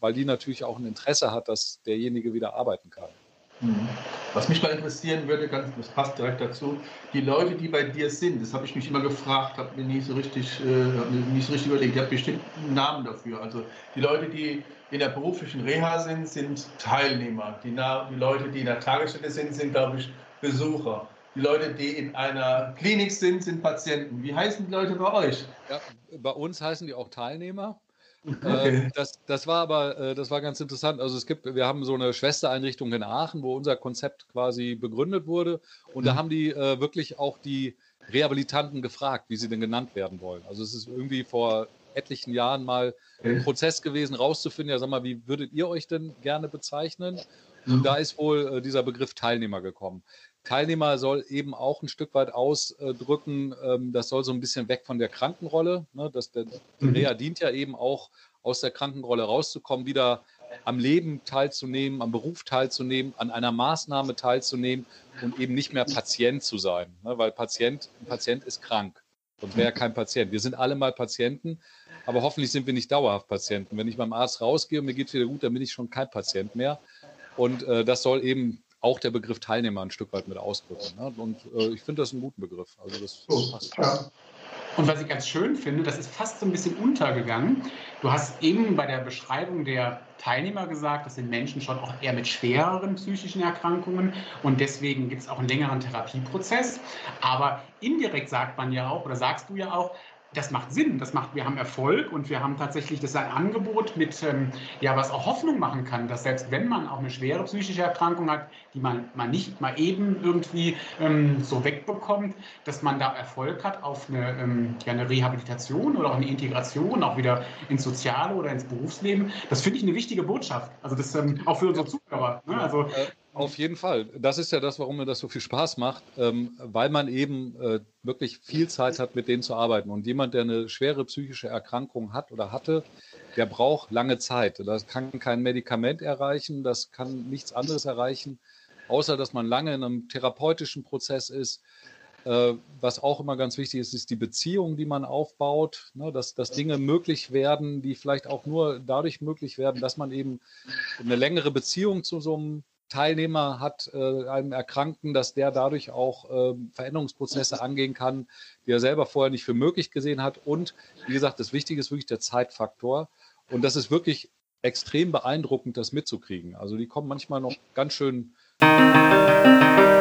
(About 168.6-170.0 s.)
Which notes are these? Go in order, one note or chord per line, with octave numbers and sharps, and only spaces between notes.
D#3
C4
D#3
G3
D#3
C4
D#3
G3